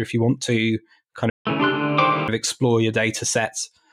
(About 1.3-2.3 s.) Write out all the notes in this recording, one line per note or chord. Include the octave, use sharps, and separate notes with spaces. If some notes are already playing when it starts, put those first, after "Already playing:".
C#3 E3 A3
D4 G4 C6 F#6
D3
D#3 E4 C5 G5 D6
D#3 G3 A#3 E4